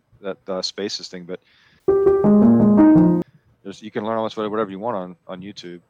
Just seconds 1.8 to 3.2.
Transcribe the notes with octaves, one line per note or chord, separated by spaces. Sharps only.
G4
G4
G#3
A#2
G#3
D#4
F3